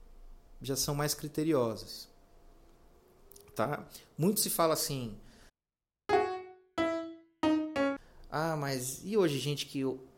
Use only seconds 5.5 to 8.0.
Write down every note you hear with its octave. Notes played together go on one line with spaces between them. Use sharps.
G#4
F#4
E4
D#4
C#4